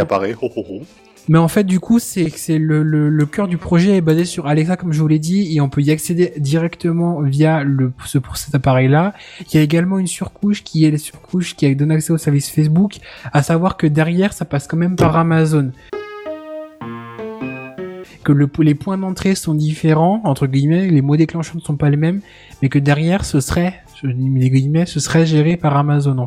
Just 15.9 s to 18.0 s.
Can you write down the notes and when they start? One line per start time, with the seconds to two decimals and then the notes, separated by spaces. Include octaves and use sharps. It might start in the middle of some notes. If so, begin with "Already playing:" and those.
15.93 G#4
16.26 D#4
16.81 A#2
17.19 A3
17.41 C3
17.78 F#3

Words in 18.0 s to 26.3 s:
que le, les points d'entrée sont différents entre guillemets, les mots déclencheurs ne sont pas les mêmes, mais que derrière, ce serait, je dis les guillemets, ce serait géré par Amazon en